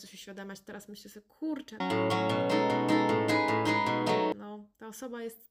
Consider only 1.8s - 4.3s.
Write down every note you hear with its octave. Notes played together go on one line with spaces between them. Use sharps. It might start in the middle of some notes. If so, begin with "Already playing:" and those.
Already playing: F#3 C#4
A2
F#3 C#4
B2
G#3 D#4 A4
B2
G#3 D#4 A4
A2
G#3 D#4 G#4 B4
A2
G#3 D#4 G#4 B4
B2
F#3 A3 D#4